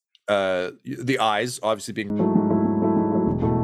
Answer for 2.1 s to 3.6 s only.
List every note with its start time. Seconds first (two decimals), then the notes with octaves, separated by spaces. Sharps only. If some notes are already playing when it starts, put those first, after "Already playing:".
Already playing: G#2
2.19 F#3 A3 E4
2.35 G#2
2.50 F#3 A3 E4
2.65 G#2
2.81 F#3 A3 E4
2.97 G#2
3.12 F#3 A3 E4
3.26 E1
3.42 B2 A3 E4